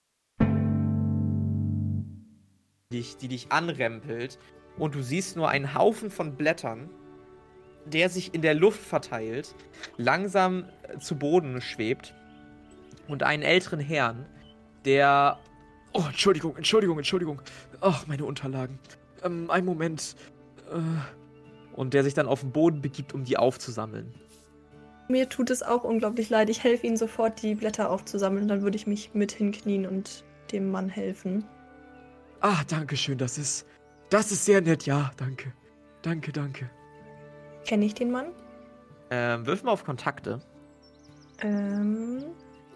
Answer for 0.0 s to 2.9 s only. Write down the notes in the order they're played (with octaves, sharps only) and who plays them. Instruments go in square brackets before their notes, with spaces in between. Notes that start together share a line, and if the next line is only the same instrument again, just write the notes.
[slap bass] G2 D3 A3 C4